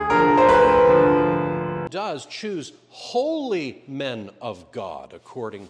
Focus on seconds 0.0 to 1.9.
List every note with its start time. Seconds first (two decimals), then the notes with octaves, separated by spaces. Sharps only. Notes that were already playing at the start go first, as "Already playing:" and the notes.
Already playing: D2 G#4
0.10 D3 F3 A#4
0.37 C5
0.49 D2 B4
0.88 D3 F3